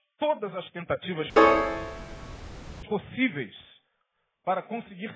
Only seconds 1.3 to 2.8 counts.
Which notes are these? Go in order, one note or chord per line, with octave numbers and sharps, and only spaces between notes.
E4 A4 C5 C#5 G#5 D#6